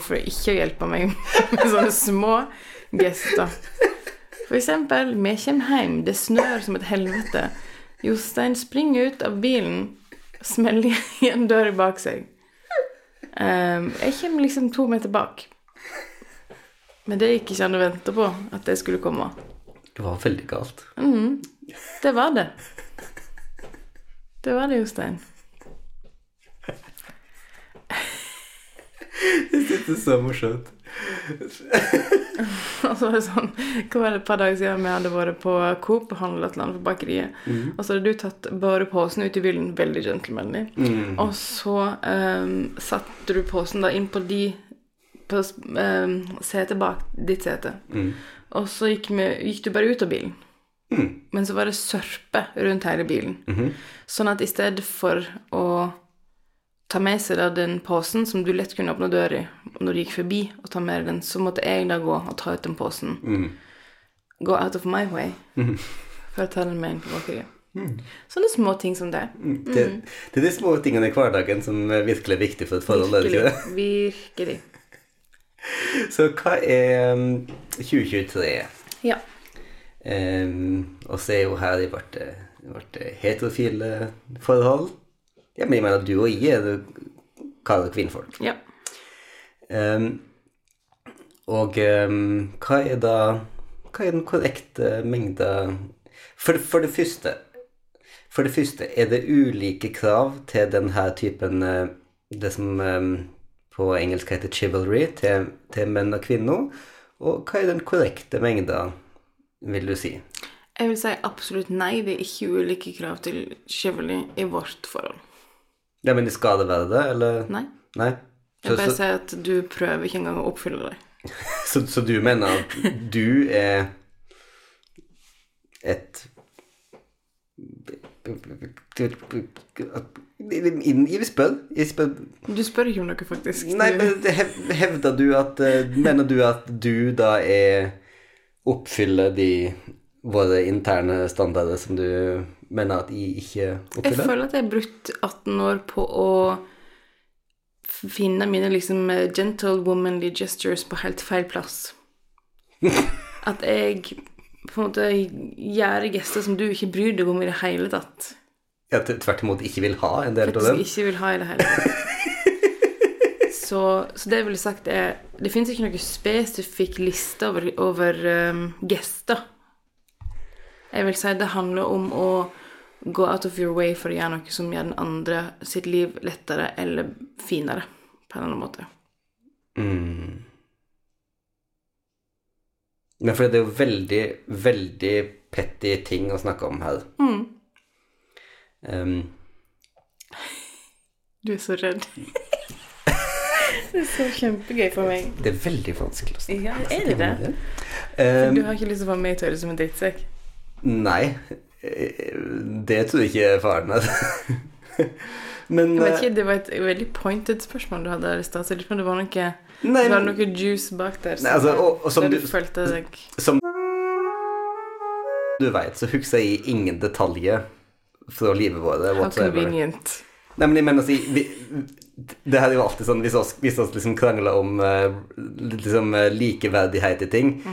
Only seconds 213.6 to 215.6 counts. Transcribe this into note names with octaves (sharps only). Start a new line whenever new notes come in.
F4
F#4
G4
G#4
A4
G#4
B4 C#5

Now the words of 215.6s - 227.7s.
du vet, så husker jeg ingen detaljer fra livet vårt. How convenient. Nei, men jeg mener å si vi, Det er jo alltid sånn Hvis oss, hvis oss liksom krangler om eh, liksom eh, likeverdighet i ting,